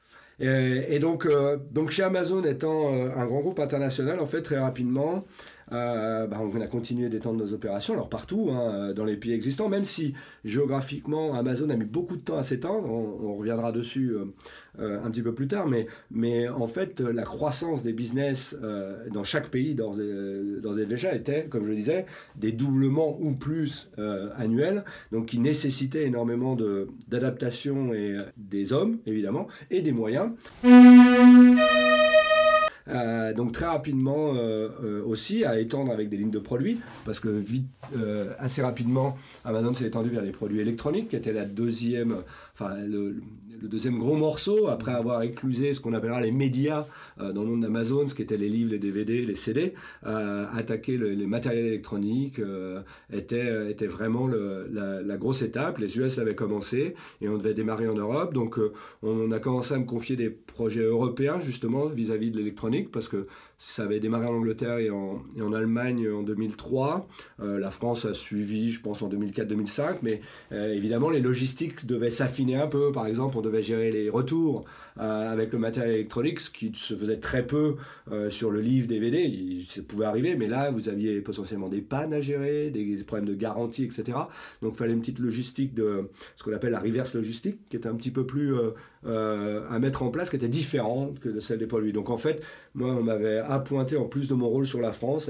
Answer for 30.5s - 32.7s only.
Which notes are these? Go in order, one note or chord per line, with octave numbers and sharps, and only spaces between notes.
B3
D#5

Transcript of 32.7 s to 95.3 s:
Euh, donc très rapidement euh, euh, aussi à étendre avec des lignes de produits, parce que vite, euh, assez rapidement, Amazon s'est étendu vers les produits électroniques, qui était la deuxième, enfin le, le deuxième gros morceau, après avoir éclusé ce qu'on appellera les médias euh, dans le monde d'Amazon, ce qui étaient les livres, les DVD, les CD, euh, attaquer le- les matériels électroniques euh, était, était vraiment le- la, la grosse étape. Les US avaient commencé et on devait démarrer en Europe, donc euh, on a commencé à me confier des projets européens justement vis-à-vis de l'électronique parce que ça avait démarré en Angleterre et en, et en Allemagne en 2003. Euh, la France a suivi, je pense, en 2004-2005, mais euh, évidemment les logistiques devaient s'affiner un peu. Par exemple, devait gérer les retours euh, avec le matériel électronique, ce qui se faisait très peu euh, sur le livre DVD. Il, ça pouvait arriver, mais là, vous aviez potentiellement des pannes à gérer, des, problèmes de garantie, etc. Donc, il fallait une petite logistique de ce qu'on appelle la reverse logistique, qui était un petit peu plus euh, à mettre en place, qui était différente que de celle des produits. Donc, en fait, moi, on m'avait appointé, en plus de mon rôle sur la France,